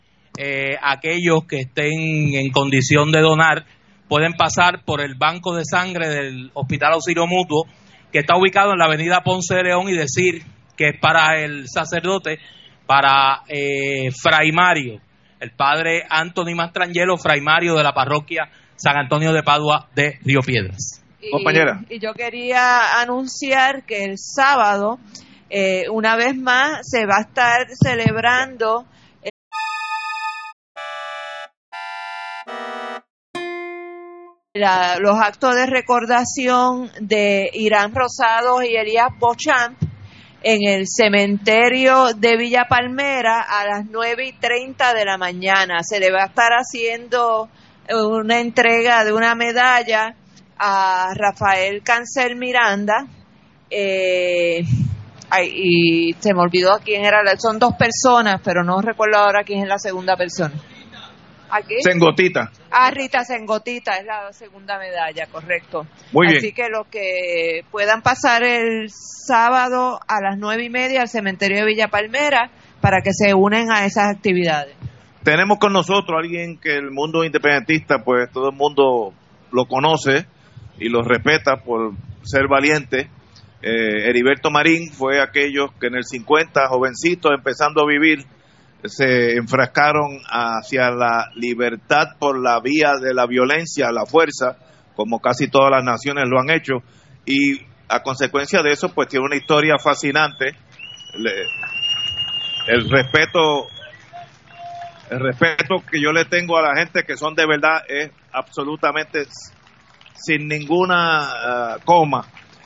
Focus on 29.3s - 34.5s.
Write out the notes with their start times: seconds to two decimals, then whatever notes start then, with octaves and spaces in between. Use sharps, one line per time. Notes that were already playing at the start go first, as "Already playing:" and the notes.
29.52 A5 D#6 D#7
30.77 D5 E5 F#5 G#5 D6
31.73 F5 G5 A5 B5
32.47 A#3 B3 G4 D#5 E5 F#5
33.35 F4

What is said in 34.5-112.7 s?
los actos de recordación de Irán Rosado y Elías Bochamp en el cementerio de Villa Palmera a las 9 y 30 de la mañana. Se le va a estar haciendo una entrega de una medalla a Rafael Cancel Miranda. Eh, Ay, y se me olvidó quién era. Son dos personas, pero no recuerdo ahora quién es la segunda persona. ¿Aquí? Sengotita. Ah, Rita Sengotita es la segunda medalla, correcto. Muy Así que los que puedan pasar el sábado a las nueve y media al cementerio de Villa Palmera para que se unen a esas actividades. Tenemos con nosotros alguien que el mundo independentista, pues todo el mundo lo conoce y lo respeta por ser valiente eh, Heriberto Marín fue aquellos que en el 50, jovencitos, empezando a vivir, se enfrascaron hacia la libertad por la vía de la violencia, la fuerza, como casi todas las naciones lo han hecho, y a consecuencia de eso, pues tiene una historia fascinante. el respeto, el respeto que yo le tengo a la gente que son de verdad es absolutamente sin ninguna ah, coma